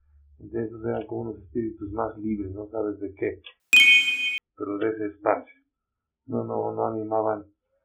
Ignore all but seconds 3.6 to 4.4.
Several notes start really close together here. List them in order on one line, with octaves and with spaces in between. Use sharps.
D#7 G7 C#7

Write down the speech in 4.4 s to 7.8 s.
pero de ese espacio. No, no, no animaban